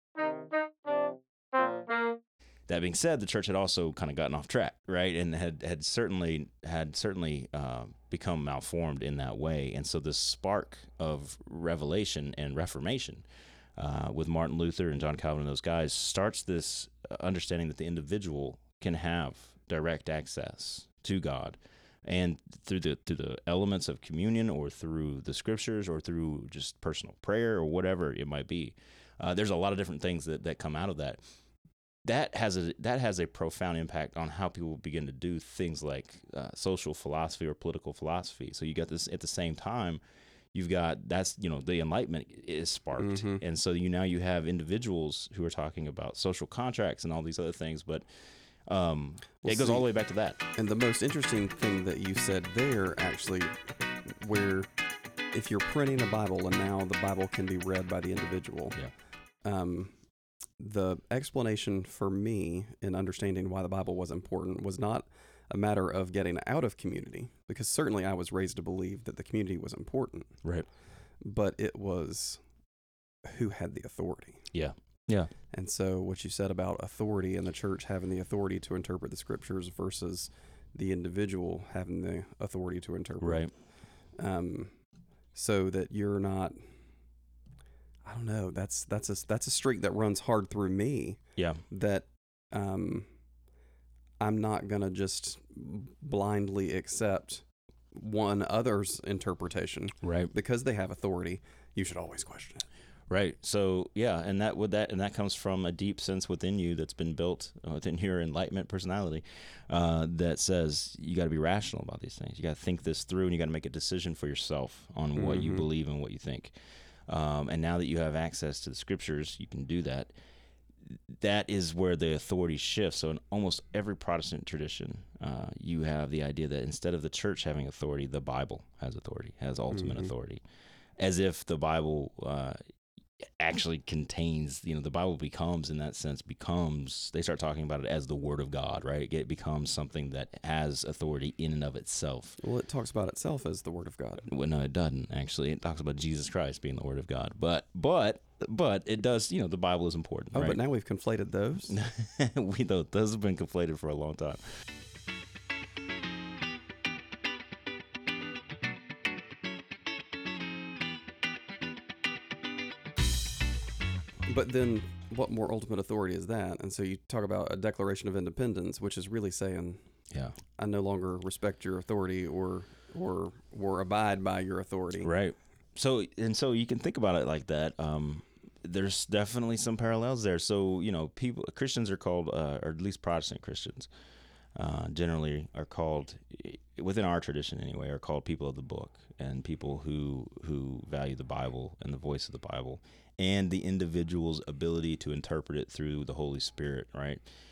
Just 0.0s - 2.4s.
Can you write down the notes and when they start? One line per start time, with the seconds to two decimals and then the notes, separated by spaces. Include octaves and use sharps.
0.17 C3 D#3 D#4
0.51 D#4
0.86 C3 F3 D4
1.54 A#2 F3 C4
1.88 A#3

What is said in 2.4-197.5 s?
That being said, the church had also kind of gotten off track, right, and had had certainly had certainly uh, become malformed in that way. And so this spark of revelation and reformation uh, with Martin Luther and John Calvin and those guys starts this uh, understanding that the individual can have direct access to God, and through the through the elements of communion, or through the scriptures, or through just personal prayer, or whatever it might be. Uh, there's a lot of different things that, that come out of that that has a that has a profound impact on how people begin to do things like uh, social philosophy or political philosophy. So you got this at the same time. You've got that's you know the enlightenment is sparked, Mhm. and so you now you have individuals who are talking about social contracts and all these other things. But um, Well, it goes all the way back to that. And the most interesting thing that you said there, actually, where if you're printing a Bible and now the Bible can be read by the individual, Yeah. um, the explanation for me in understanding why the Bible was important was not a matter of getting out of community, because certainly I was raised to believe that the community was important, Right. but it was who had the authority. Yeah. Yeah. And so, what you said about authority and the church having the authority to interpret the scriptures versus the individual having the authority to interpret. Right. Um, so that you're not. I don't know. That's that's a that's a streak that runs hard through me. Yeah. That um, I'm not gonna just blindly accept one other's interpretation Right. because they have authority. You should always question it. Right. So yeah, and that would that and that comes from a deep sense within you that's been built uh, within your enlightenment personality uh, that says you got to be rational about these things. You got to think this through, and you got to make a decision for yourself on what you Mhm. believe and what you think. Um, and now that you have access to the scriptures, you can do that. That is where the authority shifts. So in almost every Protestant tradition, uh, you have the idea that instead of the church having authority, the Bible has authority, has ultimate Mhm. authority, as if the Bible uh, actually contains you know the bible becomes in that sense becomes they start talking about it as the word of god right? It becomes something that has authority in and of itself. Well, it talks about itself as the word of God. well, no it doesn't actually. It talks about jesus christ being the word of god. But but but it does you know the bible is important Oh, right? but now we've conflated those. we know those have been conflated for a long time But then, what more ultimate authority is that? And so you talk about a Declaration of Independence, which is really saying, yeah "I no longer respect your authority, or or or abide by your authority." Right. So and so you can think about it like that. Um, there's definitely some parallels there. So you know, people Christians are called, uh, or at least Protestant Christians, uh, generally are called within our tradition anyway are called people of the book and people who who value the Bible and the voice of the Bible and the individual's ability to interpret it through the Holy Spirit, right?